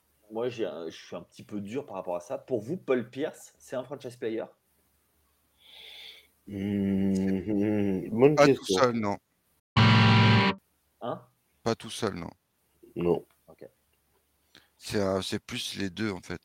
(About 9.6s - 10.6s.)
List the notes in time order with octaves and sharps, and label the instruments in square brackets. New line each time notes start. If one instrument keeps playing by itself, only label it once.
[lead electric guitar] F#2 G3 [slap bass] A2 C3 F3